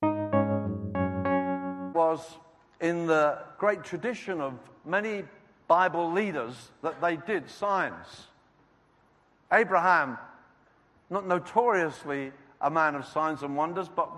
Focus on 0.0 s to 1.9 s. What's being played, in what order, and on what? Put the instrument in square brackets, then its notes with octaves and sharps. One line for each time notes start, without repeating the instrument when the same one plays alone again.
[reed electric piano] G#2 D#4 D#5
G#2 C#4 C#5
F#2
F#2 C#4 C#5
F#3 C#4 C#5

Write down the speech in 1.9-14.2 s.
was in the great tradition of many Bible leaders that they did signs. Abraham, not notoriously a man of signs and wonders, but